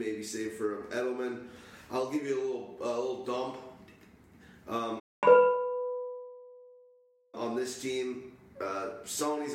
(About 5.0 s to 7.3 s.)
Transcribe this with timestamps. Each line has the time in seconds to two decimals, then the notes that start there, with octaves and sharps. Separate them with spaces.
5.23 B4 B5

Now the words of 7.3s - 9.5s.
on this team. Uh, Sony's